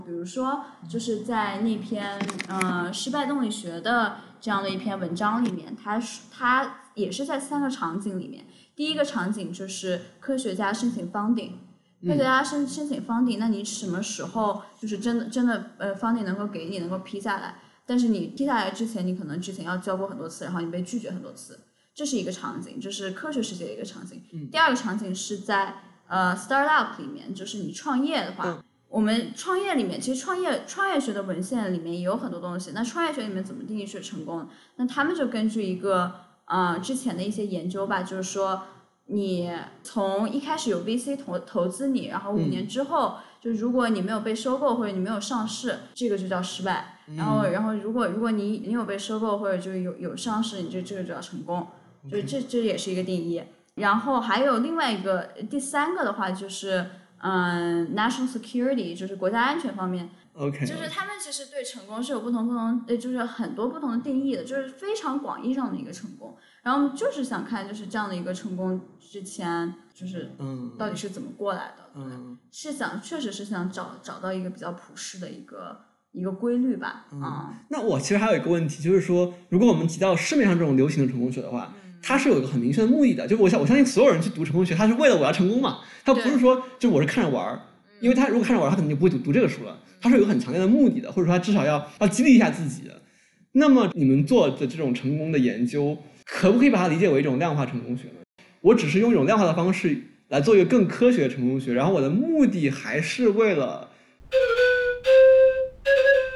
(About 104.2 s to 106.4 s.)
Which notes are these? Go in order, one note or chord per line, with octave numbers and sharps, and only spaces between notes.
C5
B4
A#4
B4
C5
C#5
C5
C#5
C5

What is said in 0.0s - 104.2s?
比如说，就是在那篇呃失败动力学的这样的一篇文章里面，它是它也是在三个场景里面。第一个场景就是科学家申请 funding，科学家申申请 funding，那你什么时候就是真的真的呃 funding 能够给你能够批下来？但是你批下来之前，你可能之前要交过很多次，然后你被拒绝很多次。这是一个场景，这是科学世界的一个场景。嗯、第二个场景是在 呃 startup 里面，就是你创业的话，嗯、我们创业里面其实创业创业学的文献里面也有很多东西。那创业学里面怎么定义是成功？那他们就根据一个呃之前的一些研究吧，就是说你 从一开始有 VC 投投资你，然后五年之后，嗯、就如果你没有被收购或者你没有上市，这个就叫失败。然后然后如果如果你你有被收购或者就是有有上市，你就这个就叫成功。就这这也是一个定义，然后还有另外一个第三个的话就是，嗯，national security 就是国家安全方面。OK。就是他们其实对成功是有不同不同，呃，就是很多不同的定义的，就是非常广义上的一个成功。然后我们就是想看，就是这样的一个成功之前，就是嗯，到底是怎么过来的？嗯，是想确实是想找找到一个比较普世的一个一个规律吧。嗯，嗯那我其实还有一个问题，就是说，如果我们提到市面上这种流行的成功学的话。它是有一个很明确的目的的，就我相我相信所有人去读成功学，他是为了我要成功嘛，他不是说就我是看着玩儿，因为他如果看着玩儿，他肯定就不会读读这个书了，他是有很强烈的目的的，或者说他至少要要激励一下自己的。那么你们做的这种成功的研究，可不可以把它理解为一种量化成功学呢？我只是用一种量化的方式来做一个更科学的成功学，然后我的目的还是为了